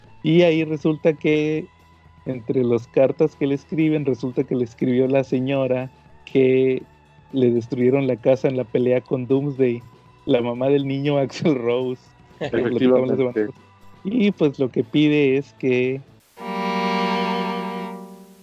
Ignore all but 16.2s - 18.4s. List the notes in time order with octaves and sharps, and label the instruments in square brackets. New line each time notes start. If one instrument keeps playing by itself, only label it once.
[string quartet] F#3 G3 A#3